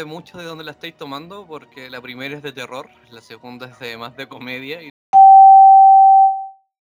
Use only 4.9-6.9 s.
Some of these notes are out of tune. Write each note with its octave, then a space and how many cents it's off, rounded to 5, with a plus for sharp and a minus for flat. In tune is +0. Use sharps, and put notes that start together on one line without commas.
G5 -20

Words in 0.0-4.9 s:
mucho de dónde la estáis tomando, porque la primera es de terror, la segunda es de más de comedia y